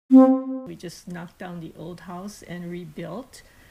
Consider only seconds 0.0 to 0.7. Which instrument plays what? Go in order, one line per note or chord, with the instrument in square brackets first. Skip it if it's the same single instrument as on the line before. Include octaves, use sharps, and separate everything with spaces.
[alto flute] C4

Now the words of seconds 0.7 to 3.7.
We just knocked down the old house and rebuilt,